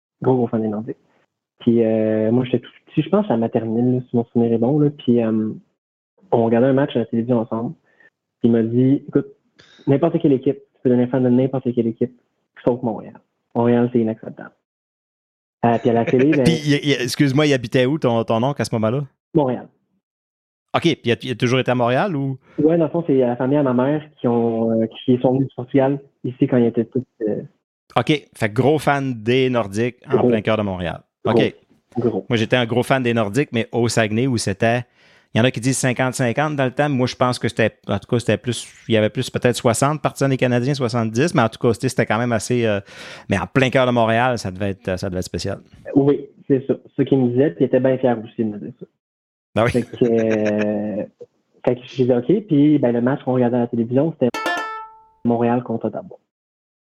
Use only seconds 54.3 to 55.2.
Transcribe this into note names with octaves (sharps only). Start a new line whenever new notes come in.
A4
F4
A4